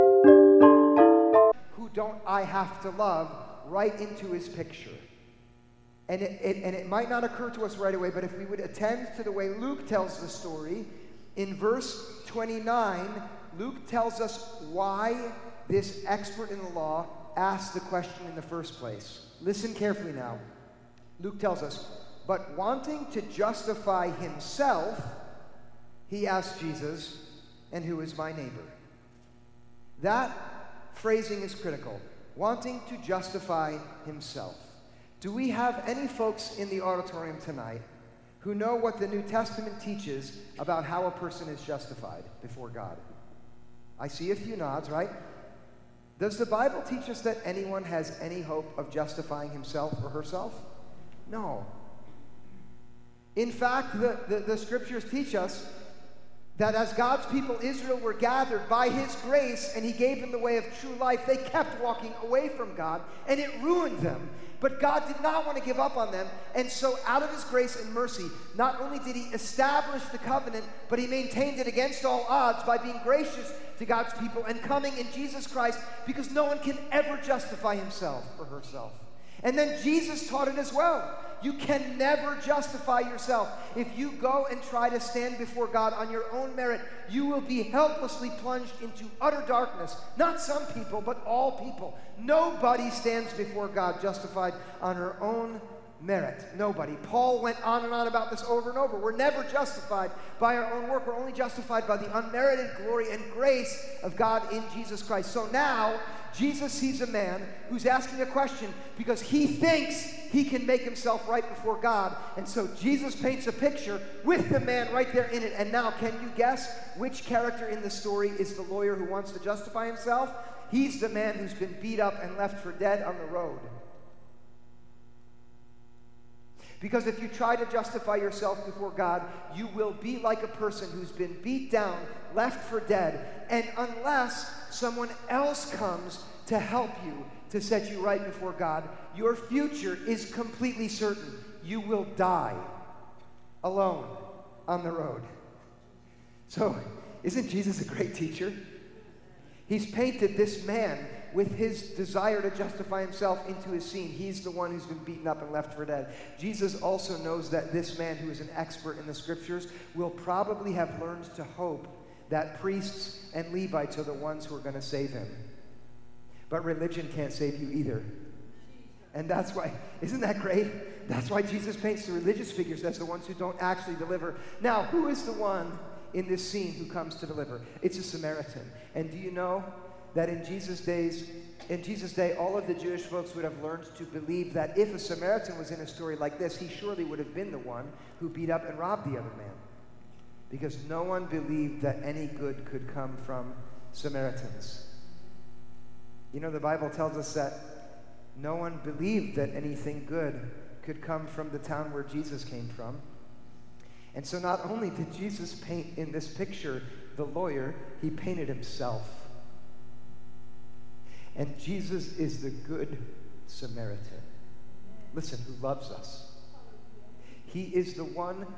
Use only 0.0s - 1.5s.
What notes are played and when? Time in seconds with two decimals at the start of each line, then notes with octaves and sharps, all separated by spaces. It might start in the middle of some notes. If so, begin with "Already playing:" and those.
Already playing: G4 C5 F5
0.24 D4 G4 D5
0.61 D4 A4 D5 A5 C6
0.97 E4 A4 D5 F5 A5
1.33 A4 E5 A5 C6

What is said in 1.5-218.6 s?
Who don't I have to love? right into his picture. And it, it, and it might not occur to us right away, but if we would attend to the way Luke tells the story, in verse 29, Luke tells us why this expert in the law asked the question in the first place. Listen carefully now. Luke tells us, but wanting to justify himself, he asked Jesus, And who is my neighbor? That phrasing is critical. Wanting to justify himself. Do we have any folks in the auditorium tonight who know what the New Testament teaches about how a person is justified before God? I see a few nods, right? Does the Bible teach us that anyone has any hope of justifying himself or herself? No. In fact, the, the, the scriptures teach us that as God's people, Israel, were gathered by His grace and He gave them the way of true life, they kept walking away from God and it ruined them. But God did not want to give up on them. And so, out of His grace and mercy, not only did He establish the covenant, but He maintained it against all odds by being gracious to God's people and coming in Jesus Christ because no one can ever justify himself or herself. And then Jesus taught it as well. You can never justify yourself. If you go and try to stand before God on your own merit, you will be helplessly plunged into utter darkness. Not some people, but all people. Nobody stands before God justified on her own merit. Nobody. Paul went on and on about this over and over. We're never justified by our own work. We're only justified by the unmerited glory and grace of God in Jesus Christ. So now, Jesus sees a man who's asking a question because he thinks he can make himself right before God. And so Jesus paints a picture with the man right there in it. And now, can you guess which character in the story is the lawyer who wants to justify himself? He's the man who's been beat up and left for dead on the road. Because if you try to justify yourself before God, you will be like a person who's been beat down, left for dead. And unless someone else comes to help you to set you right before God, your future is completely certain. You will die alone on the road. So, isn't Jesus a great teacher? He's painted this man with his desire to justify himself into his scene. He's the one who's been beaten up and left for dead. Jesus also knows that this man, who is an expert in the scriptures, will probably have learned to hope that priests and Levites are the ones who are going to save him. But religion can't save you either. And that's why, isn't that great? That's why Jesus paints the religious figures as the ones who don't actually deliver. Now, who is the one in this scene who comes to deliver. It's a Samaritan. And do you know that in Jesus' days, in Jesus' day, all of the Jewish folks would have learned to believe that if a Samaritan was in a story like this, he surely would have been the one who beat up and robbed the other man. Because no one believed that any good could come from Samaritans. You know, the Bible tells us that no one believed that anything good could come from the town where Jesus came from. And so not only did Jesus paint in this picture the lawyer, he painted himself. And Jesus is the good Samaritan. Listen, who loves us. He is the one